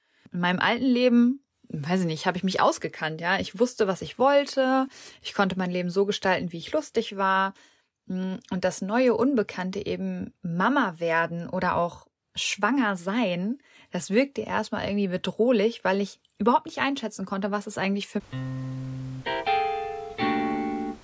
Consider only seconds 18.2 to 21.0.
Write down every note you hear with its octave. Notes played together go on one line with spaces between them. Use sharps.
C3
E4 G4 A#4 C5
G#4 A4 F5 G5
A3 A#3 D4 F#4 G4 A4